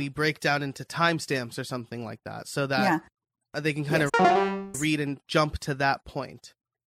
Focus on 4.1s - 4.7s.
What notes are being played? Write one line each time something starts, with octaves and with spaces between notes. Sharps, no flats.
A#4
F#3
F4
F#3
G3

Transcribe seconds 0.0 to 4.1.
we break down into timestamps or something like that so that yeah. they can kind yes.